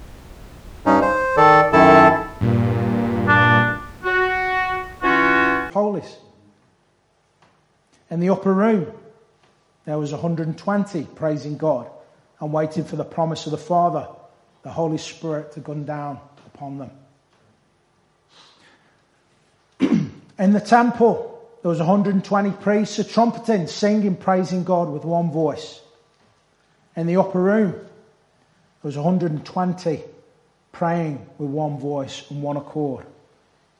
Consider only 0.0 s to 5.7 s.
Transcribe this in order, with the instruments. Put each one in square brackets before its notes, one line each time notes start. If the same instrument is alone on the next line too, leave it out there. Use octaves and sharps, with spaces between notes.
[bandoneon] G2 C#4 D#4
C5
D#3 A4 D5
F#2 D#3 E4 A4 A5
[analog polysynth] G2 A#2
[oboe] D4
[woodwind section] F#4
E3 C#4 F4 F#4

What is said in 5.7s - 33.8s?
Holies. In the upper room, there was 120 praising God and waiting for the promise of the Father, the Holy Spirit to come down upon them. In the temple, there was 120 priests trumpeting, singing, praising God with one voice. In the upper room, there was 120 praying with one voice and one accord.